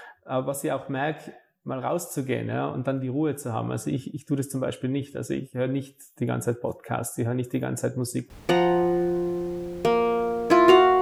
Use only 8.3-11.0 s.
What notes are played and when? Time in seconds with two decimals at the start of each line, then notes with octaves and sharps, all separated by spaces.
8.49 F3 F#5 A#5
9.85 A#3
10.50 E4 F4
10.68 F#4 F5 F#5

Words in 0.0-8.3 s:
Aber was ich auch merke, mal rauszugehen ja, und dann die Ruhe zu haben. Also ich, ich tue das zum Beispiel nicht. Also ich höre nicht die ganze Zeit Podcasts, ich höre nicht die ganze Zeit Musik.